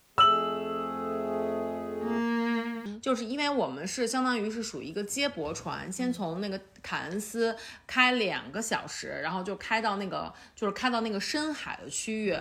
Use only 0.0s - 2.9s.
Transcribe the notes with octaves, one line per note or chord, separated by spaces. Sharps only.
F2 A3 G#4 E6 F#7
A#3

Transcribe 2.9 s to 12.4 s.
就是因为我们是相当于是属于一个接驳船，先从那个凯恩斯开两个小时，然后就开到那个就是开到那个深海的区域。